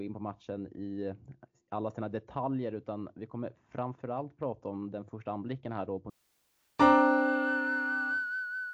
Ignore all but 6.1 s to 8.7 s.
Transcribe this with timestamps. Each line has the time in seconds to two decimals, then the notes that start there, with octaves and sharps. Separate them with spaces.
6.79 C4 D4 A#5 D6 F#6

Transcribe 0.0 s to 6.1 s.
in på matchen i alla sina detaljer utan vi kommer framförallt prata om den första anblicken här då på